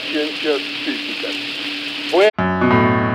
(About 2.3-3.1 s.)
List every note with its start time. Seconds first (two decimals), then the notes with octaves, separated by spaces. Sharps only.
2.39 F#2
2.61 B2
2.70 A2